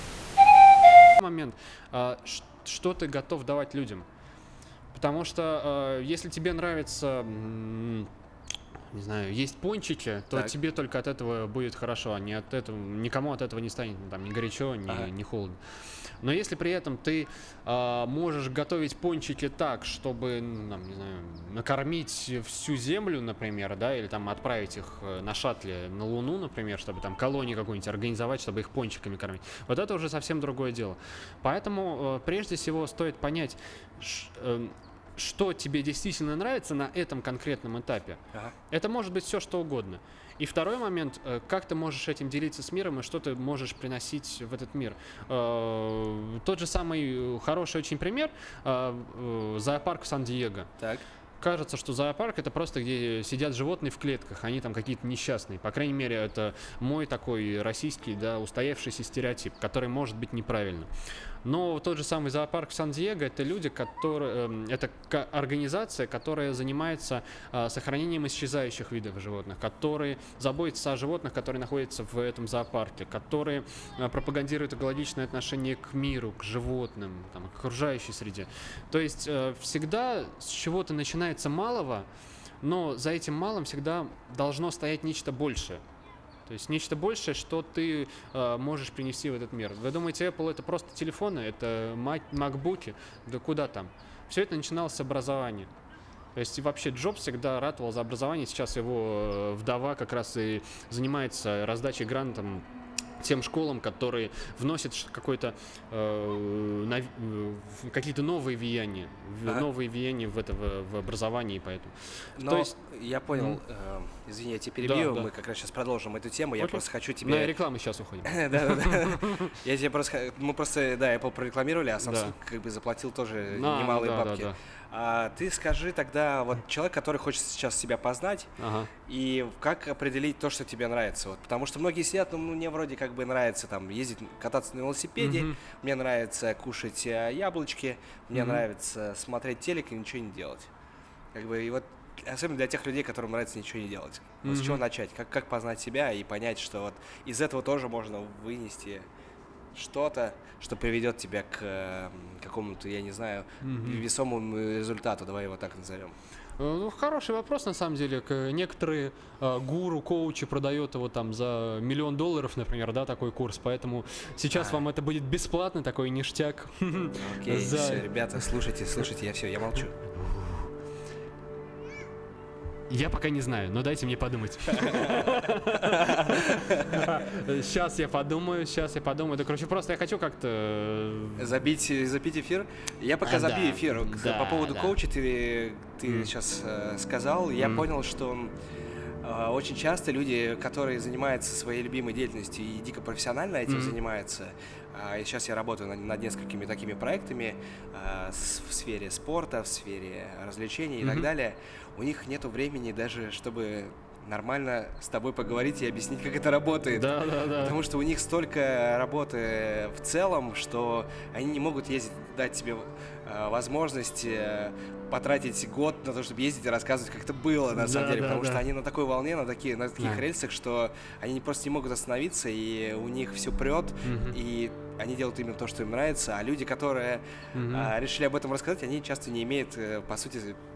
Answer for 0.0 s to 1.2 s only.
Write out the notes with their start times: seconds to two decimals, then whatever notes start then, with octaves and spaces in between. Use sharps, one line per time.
0.37 G5
0.45 G#5
0.53 G5
0.83 F5